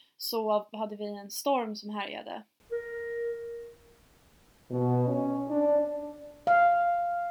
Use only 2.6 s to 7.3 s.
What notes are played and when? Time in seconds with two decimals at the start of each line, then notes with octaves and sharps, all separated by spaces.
2.72 A#4
4.71 B2
5.08 C#4
5.49 D4
6.47 F5